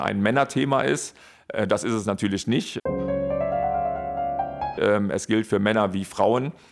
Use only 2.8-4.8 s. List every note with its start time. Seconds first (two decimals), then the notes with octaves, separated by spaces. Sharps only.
2.85 C#2 C#3 F#3 C5
3.08 C#5
3.30 D5
3.41 E5
3.52 F5
3.62 F#5
3.74 F5
3.85 E5
3.96 F5
4.17 F5
4.39 G5
4.61 G#5